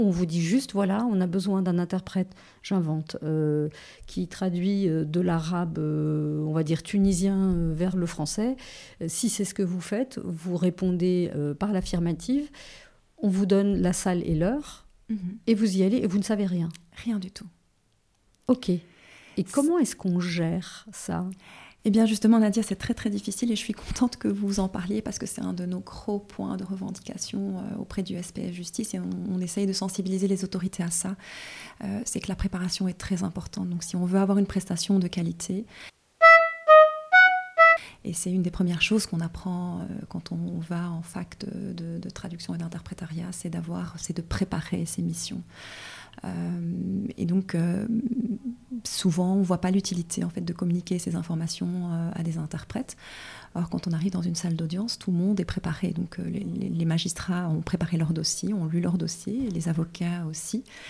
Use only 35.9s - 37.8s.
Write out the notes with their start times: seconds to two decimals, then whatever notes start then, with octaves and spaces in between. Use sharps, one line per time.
36.22 E5
36.68 D#5
37.13 F#5
37.58 E5